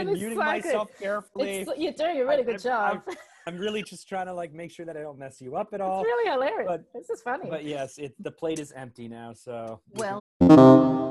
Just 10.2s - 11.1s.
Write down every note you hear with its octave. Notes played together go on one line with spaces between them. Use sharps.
F2
D#3
C3